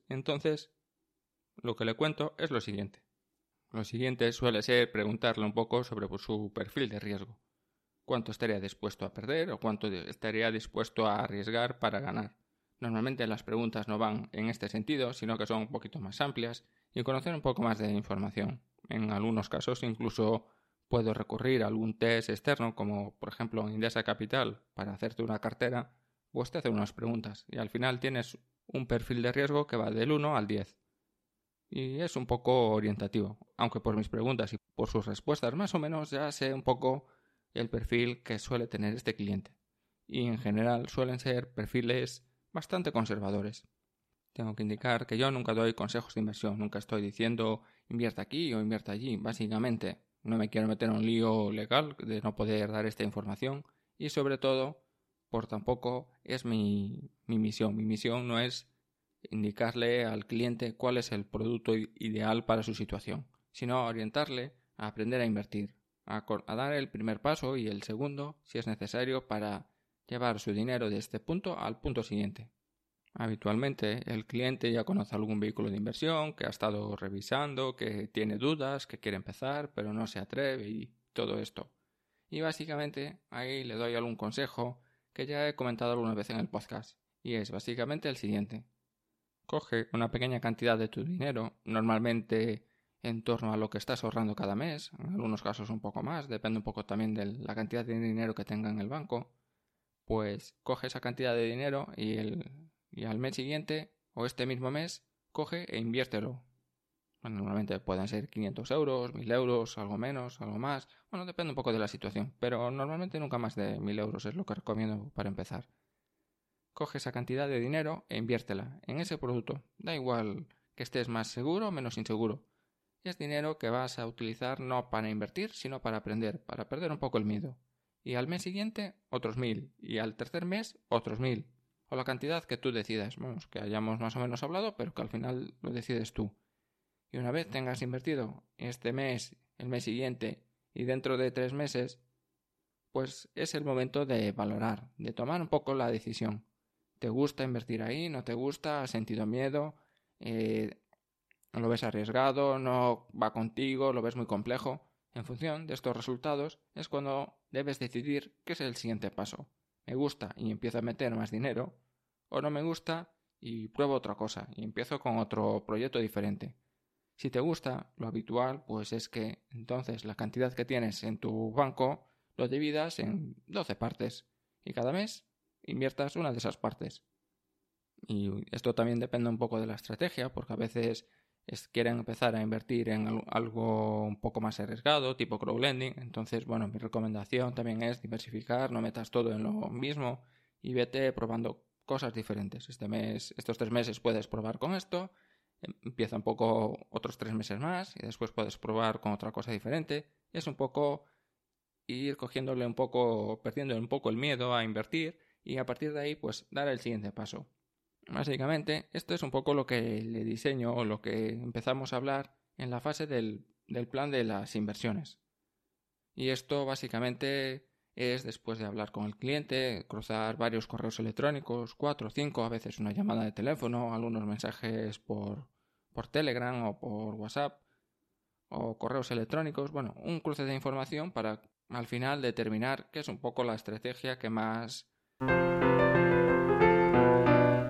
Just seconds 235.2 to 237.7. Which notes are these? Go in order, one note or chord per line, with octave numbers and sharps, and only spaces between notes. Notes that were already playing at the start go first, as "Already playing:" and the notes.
Already playing: C3
F3 C5
C3 B4
D5
F3 C5
B4
C3 C5
G#4
F3 A4
B2 B3
B2 D4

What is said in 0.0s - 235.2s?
Entonces, lo que le cuento es lo siguiente. Lo siguiente suele ser preguntarle un poco sobre su perfil de riesgo cuánto estaría dispuesto a perder o cuánto estaría dispuesto a arriesgar para ganar. Normalmente las preguntas no van en este sentido, sino que son un poquito más amplias y conocer un poco más de información. En algunos casos incluso puedo recurrir a algún test externo, como por ejemplo Indesa Capital, para hacerte una cartera, pues te hace unas preguntas y al final tienes un perfil de riesgo que va del 1 al 10. Y es un poco orientativo, aunque por mis preguntas y por sus respuestas más o menos ya sé un poco el perfil que suele tener este cliente. Y en general suelen ser perfiles bastante conservadores. Tengo que indicar que yo nunca doy consejos de inversión, nunca estoy diciendo invierta aquí o invierta allí. Básicamente, no me quiero meter en un lío legal de no poder dar esta información y sobre todo, por tampoco es mi, mi misión. Mi misión no es indicarle al cliente cuál es el producto ideal para su situación, sino orientarle a aprender a invertir, a, dar el primer paso y el segundo, si es necesario, para llevar su dinero de este punto al punto siguiente. Habitualmente el cliente ya conoce algún vehículo de inversión que ha estado revisando, que tiene dudas, que quiere empezar, pero no se atreve y todo esto. Y básicamente ahí le doy algún consejo que ya he comentado alguna vez en el podcast, y es básicamente el siguiente. Coge una pequeña cantidad de tu dinero, normalmente en torno a lo que estás ahorrando cada mes, en algunos casos un poco más, depende un poco también de la cantidad de dinero que tenga en el banco, pues coge esa cantidad de dinero y, el, y al mes siguiente o este mismo mes coge e inviértelo. Normalmente pueden ser 500 euros, 1000 euros, algo menos, algo más. Bueno, depende un poco de la situación, pero normalmente nunca más de 1000 euros es lo que recomiendo para empezar. Coge esa cantidad de dinero e inviértela en ese producto. Da igual que estés más seguro o menos inseguro es dinero que vas a utilizar no para invertir, sino para aprender, para perder un poco el miedo. Y al mes siguiente, otros mil. Y al tercer mes, otros mil. O la cantidad que tú decidas. Vamos, que hayamos más o menos hablado, pero que al final lo decides tú. Y una vez tengas invertido este mes, el mes siguiente y dentro de tres meses, pues es el momento de valorar, de tomar un poco la decisión. ¿Te gusta invertir ahí? ¿No te gusta? ¿Has sentido miedo? Eh, lo ves arriesgado, no va contigo, lo ves muy complejo. En función de estos resultados es cuando debes decidir qué es el siguiente paso. Me gusta y empiezo a meter más dinero, o no me gusta y pruebo otra cosa y empiezo con otro proyecto diferente. Si te gusta, lo habitual pues es que entonces la cantidad que tienes en tu banco lo dividas en 12 partes y cada mes inviertas una de esas partes. Y esto también depende un poco de la estrategia, porque a veces quieren empezar a invertir en algo un poco más arriesgado, tipo crowdlending. Entonces, bueno, mi recomendación también es diversificar, no metas todo en lo mismo y vete probando cosas diferentes. Este mes, estos tres meses puedes probar con esto, empieza un poco otros tres meses más y después puedes probar con otra cosa diferente. Es un poco ir cogiéndole un poco, perdiendo un poco el miedo a invertir y a partir de ahí pues dar el siguiente paso. Básicamente, esto es un poco lo que le diseño o lo que empezamos a hablar en la fase del, del plan de las inversiones. Y esto básicamente es después de hablar con el cliente, cruzar varios correos electrónicos, cuatro o cinco, a veces una llamada de teléfono, algunos mensajes por, por Telegram o por WhatsApp o correos electrónicos, bueno, un cruce de información para al final determinar qué es un poco la estrategia que más